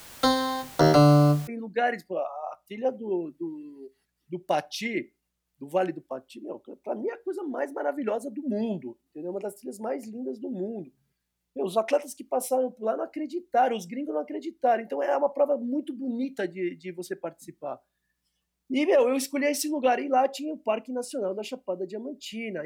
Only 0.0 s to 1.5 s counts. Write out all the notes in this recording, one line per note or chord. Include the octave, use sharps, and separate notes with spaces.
C4
D#2
D3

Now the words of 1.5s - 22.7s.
Em lugares, pô, a trilha do, do, do Pati, do Vale do Pati, meu, pra mim é a coisa mais maravilhosa do mundo, entendeu? Uma das trilhas mais lindas do mundo. Meu, os atletas que passaram por lá não acreditaram, os gringos não acreditaram. Então é uma prova muito bonita de, de você participar. E, meu, eu escolhi esse lugar e lá tinha o Parque Nacional da Chapada Diamantina.